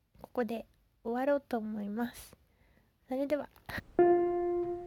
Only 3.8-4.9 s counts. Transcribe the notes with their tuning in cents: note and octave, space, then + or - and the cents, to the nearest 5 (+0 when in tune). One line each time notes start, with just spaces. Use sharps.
F4 +5